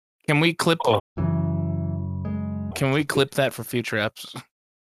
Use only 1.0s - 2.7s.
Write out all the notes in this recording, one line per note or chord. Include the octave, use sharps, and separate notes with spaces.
F#2 C#3 E3
G#3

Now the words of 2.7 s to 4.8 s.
can we clip that for future eps?